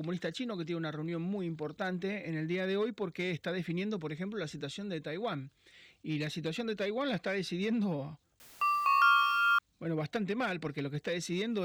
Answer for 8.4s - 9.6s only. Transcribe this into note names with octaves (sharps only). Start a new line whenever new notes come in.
D6
C#6
F6